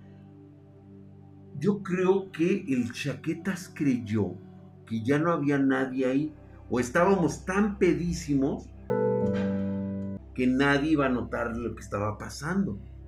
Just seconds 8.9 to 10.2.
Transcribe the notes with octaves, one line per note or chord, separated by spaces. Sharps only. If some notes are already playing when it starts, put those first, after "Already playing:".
Already playing: B2 G3 A4 B4
G2